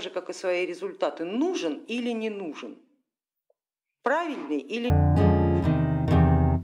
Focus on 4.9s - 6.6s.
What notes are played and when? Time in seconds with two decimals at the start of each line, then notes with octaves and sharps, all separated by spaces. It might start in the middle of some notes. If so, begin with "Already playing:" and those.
Already playing: F2 D3
5.16 F2 D3 F3 G#3 C#4
5.62 E2 C3 D#3
6.08 E2 C3 D#3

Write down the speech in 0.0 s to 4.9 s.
же, как и свои результаты. Нужен или не нужен, правильный или